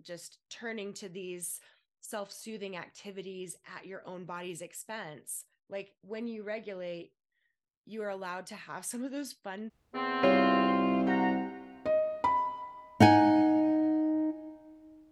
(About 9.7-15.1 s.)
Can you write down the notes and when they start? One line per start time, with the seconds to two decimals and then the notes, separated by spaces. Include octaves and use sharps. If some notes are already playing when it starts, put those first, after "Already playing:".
9.94 E2 B3 C4
10.23 C2 F4 G4 C#5
11.07 F#4 G4 F#5 A#5
11.86 D#5
12.24 B5
13.00 D#4 F#5 G#5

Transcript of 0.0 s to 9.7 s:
just turning to these self-soothing activities at your own body's expense like when you regulate you are allowed to have some of those fun